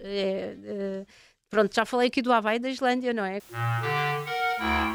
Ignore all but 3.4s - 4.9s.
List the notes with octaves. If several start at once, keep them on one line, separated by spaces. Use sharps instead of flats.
A#2
D3 G4
A#4 F#5
D2 E4 G5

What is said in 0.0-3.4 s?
Ah, é? é Pronto, já falei aqui do Havaí e da Islândia, não é?